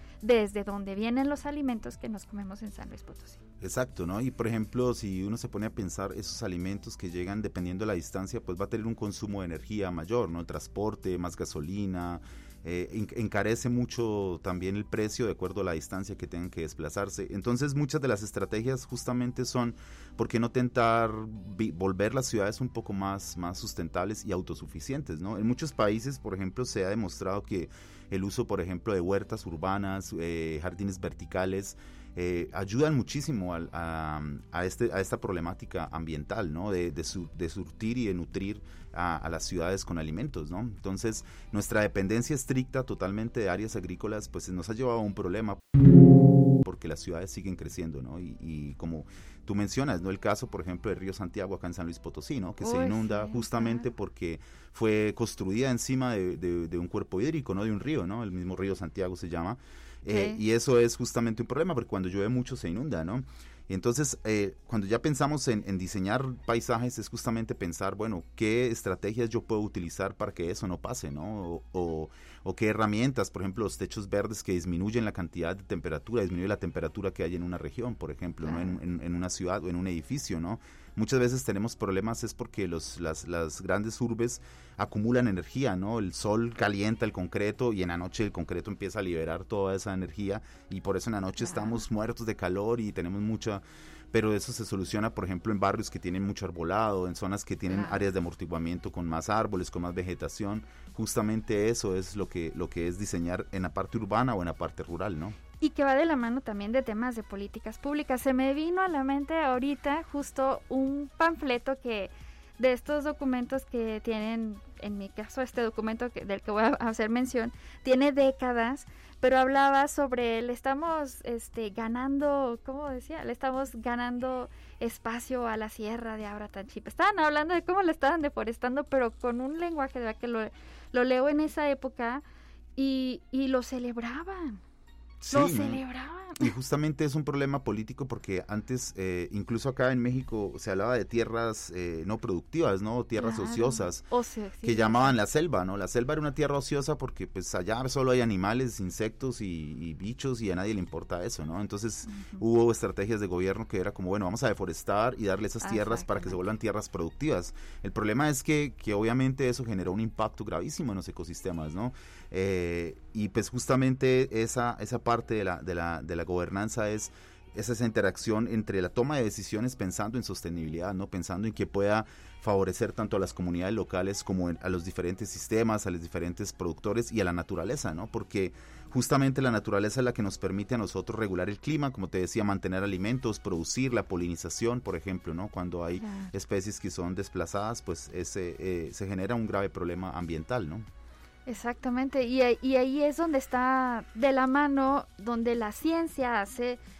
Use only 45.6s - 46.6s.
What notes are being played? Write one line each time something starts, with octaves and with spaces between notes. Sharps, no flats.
C#3
C3
F3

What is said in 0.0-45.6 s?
desde donde vienen los alimentos que nos comemos en San Luis Potosí. Exacto, ¿no? Y por ejemplo, si uno se pone a pensar esos alimentos que llegan dependiendo de la distancia, pues va a tener un consumo de energía mayor, ¿no? El transporte, más gasolina, eh, encarece mucho también el precio de acuerdo a la distancia que tengan que desplazarse. Entonces muchas de las estrategias justamente son, ¿por qué no tentar volver las ciudades un poco más, más sustentables y autosuficientes? ¿no? En muchos países, por ejemplo, se ha demostrado que el uso, por ejemplo, de huertas urbanas, eh, jardines verticales, eh, ayudan muchísimo a, este, a esta problemática ambiental, ¿no? De, surtir y de nutrir a, las ciudades con alimentos. Entonces, nuestra dependencia estricta totalmente de áreas agrícolas, pues nos ha llevado a un problema